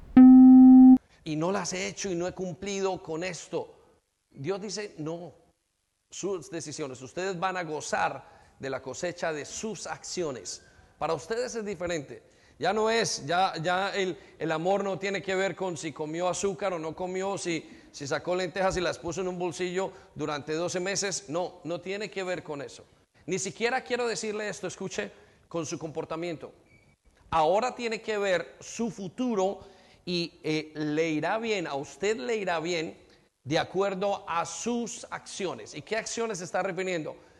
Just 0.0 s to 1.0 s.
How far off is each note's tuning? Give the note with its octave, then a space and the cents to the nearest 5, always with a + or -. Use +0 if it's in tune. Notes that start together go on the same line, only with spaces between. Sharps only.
C4 -25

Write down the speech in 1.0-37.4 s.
y no las he hecho y no he cumplido con esto. Dios dice, no, sus decisiones, ustedes van a gozar de la cosecha de sus acciones. Para ustedes es diferente. Ya no es, ya, ya el, el, amor no tiene que ver con si comió azúcar o no comió, si, si sacó lentejas y las puso en un bolsillo durante 12 meses. No, no tiene que ver con eso. Ni siquiera quiero decirle esto, escuche, con su comportamiento. Ahora tiene que ver su futuro y eh, le irá bien, a usted le irá bien de acuerdo a sus acciones. ¿Y qué acciones está refiriendo?